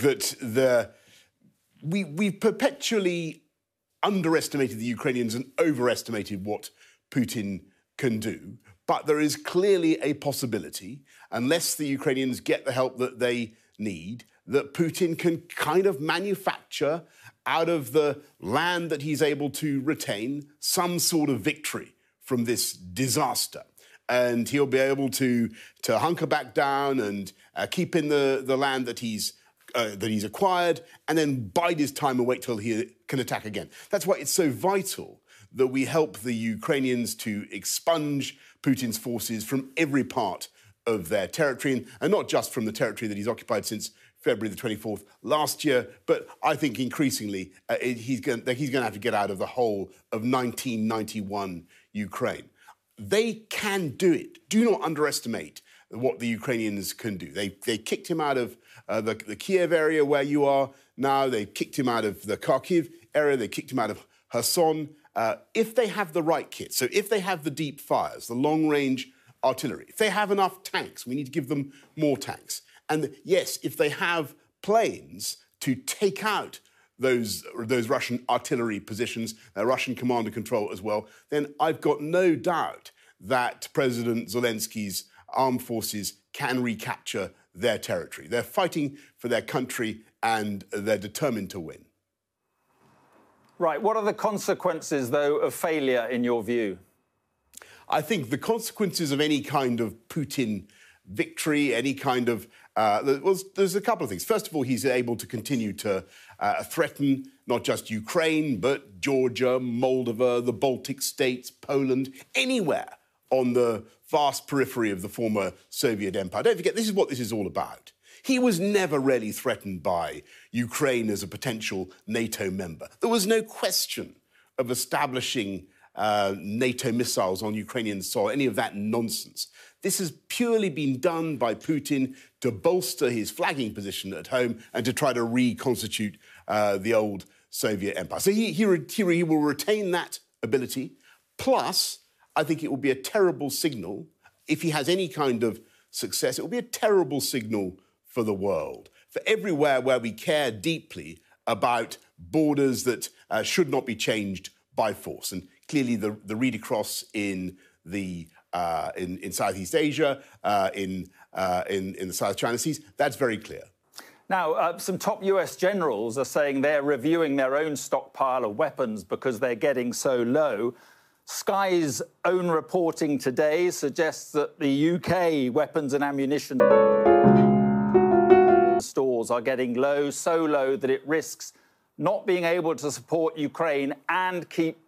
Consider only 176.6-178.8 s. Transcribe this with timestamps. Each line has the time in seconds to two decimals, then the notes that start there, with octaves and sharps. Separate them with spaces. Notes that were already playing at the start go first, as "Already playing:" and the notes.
Already playing: C#3 G#3 B4 C#5 D5
176.70 A4 C#5
177.05 F4 G#4
177.23 C#2 B2 G#3
177.94 F#4
178.11 F4
178.30 F#4
178.48 F4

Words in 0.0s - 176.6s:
that the we we've perpetually underestimated the Ukrainians and overestimated what Putin can do. But there is clearly a possibility, unless the Ukrainians get the help that they need, that Putin can kind of manufacture out of the land that he's able to retain some sort of victory from this disaster. And he'll be able to, to hunker back down and uh, keep in the, the land that he's, uh, that he's acquired, and then bide his time and wait till he can attack again. That's why it's so vital that we help the Ukrainians to expunge Putin's forces from every part of their territory, and not just from the territory that he's occupied since February the 24th last year, but I think increasingly uh, he's going he's to have to get out of the whole of 1991 Ukraine. They can do it. Do not underestimate what the Ukrainians can do. They, they kicked him out of uh, the, the Kiev area where you are now. They kicked him out of the Kharkiv area. They kicked him out of Kherson. Uh, if they have the right kit, so if they have the deep fires, the long range artillery, if they have enough tanks, we need to give them more tanks. And yes, if they have planes to take out those, those Russian artillery positions, uh, Russian command and control as well, then I've got no doubt that President Zelensky's armed forces can recapture their territory. They're fighting for their country and they're determined to win. Right. What are the consequences, though, of failure in your view? I think the consequences of any kind of Putin victory, any kind of. Uh, well, there's a couple of things. First of all, he's able to continue to uh, threaten not just Ukraine, but Georgia, Moldova, the Baltic states, Poland, anywhere on the vast periphery of the former Soviet empire. Don't forget, this is what this is all about. He was never really threatened by Ukraine as a potential NATO member. There was no question of establishing uh, NATO missiles on Ukrainian soil, any of that nonsense. This has purely been done by Putin to bolster his flagging position at home and to try to reconstitute uh, the old Soviet empire. So he, he, he will retain that ability. Plus, I think it will be a terrible signal if he has any kind of success. It will be a terrible signal for the world, for everywhere where we care deeply about borders that uh, should not be changed by force. And clearly, the, the read across in the uh, in, in Southeast Asia, uh, in, uh, in, in the South China Seas, that's very clear. Now, uh, some top US generals are saying they're reviewing their own stockpile of weapons because they're getting so low. Sky's own reporting today suggests that the UK weapons and ammunition